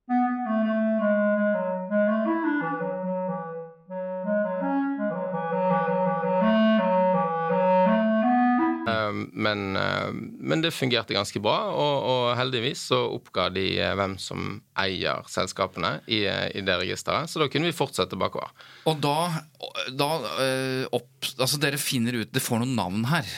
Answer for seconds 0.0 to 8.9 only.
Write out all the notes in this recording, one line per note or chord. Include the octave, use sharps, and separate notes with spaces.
B3
B3
A3
A3
G#3
G#3
F#3
G#3
A3
E4
D4
E3
F#3
F#3
E3
F#3
G#3
F#3
C#4
G#3
E3
F#3
E3
F#3
E3
F#3
E3
F#3
A3
F#3
E3
F#3
A3
B3
E4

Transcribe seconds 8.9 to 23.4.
Eh, men, eh, men det fungerte ganske bra, og, og heldigvis så oppga de eh, hvem som eier selskapene i, eh, i det registeret, så da kunne vi fortsette bakover. Og da, da øh, opp, altså Dere finner ut Det får noen navn her.